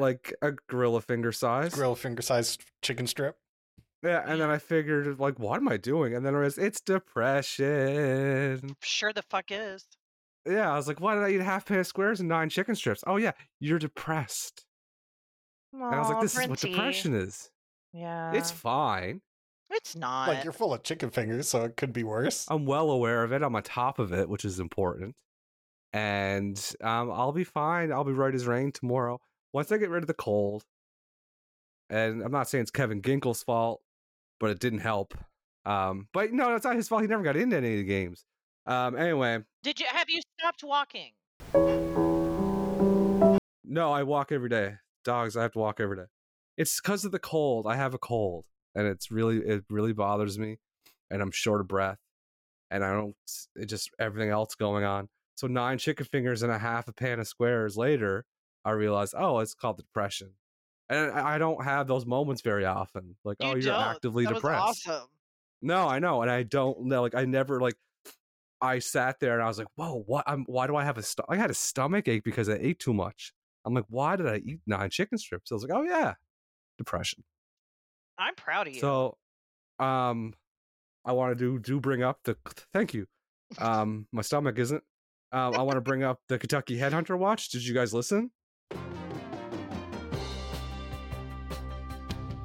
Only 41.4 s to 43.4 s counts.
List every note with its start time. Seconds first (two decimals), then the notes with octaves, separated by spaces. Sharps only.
41.54 E2 C#5
41.96 E2
42.37 G3
42.80 G3
43.21 G3 E5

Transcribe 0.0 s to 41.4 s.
like a gorilla finger size. Grill finger sized chicken strip. Yeah, and then I figured, like, what am I doing? And then I was, it's depression. sure the fuck is. Yeah, I was like, why did I eat a half pan of squares and nine chicken strips? Oh yeah, you're depressed. Aww, And I was like, Aw, this is what depression is. Yeah, It's fine. it's not. like you're full of chicken fingers, so it could be worse. I'm well aware of it. I'm on top of it, which is important. And um, I'll be fine. I'll be right as rain tomorrow. Once I get rid of the cold, and I'm not saying it's Kevin Ginkel's fault, but it didn't help. Um, but no, it's not his fault. He never got into any of the games. Um, anyway, Did you have you stopped walking?